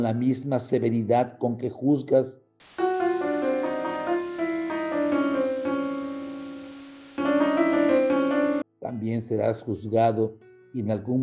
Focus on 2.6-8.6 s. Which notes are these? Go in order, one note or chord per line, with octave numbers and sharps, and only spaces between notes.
F#4
F4
D4
C4
D#4
D#4
F4
E4
D#4
D4
C#4
C4
C#4
C#4
D4
D#4
E4
D4
C4
C#4
D4